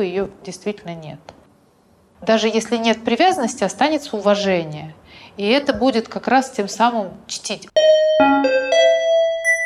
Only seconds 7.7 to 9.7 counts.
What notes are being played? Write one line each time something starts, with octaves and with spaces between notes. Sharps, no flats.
D#5
C#4
C5
E5
B6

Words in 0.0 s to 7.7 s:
ее действительно нет. Даже если нет привязанности, останется уважение. И это будет как раз тем самым чтить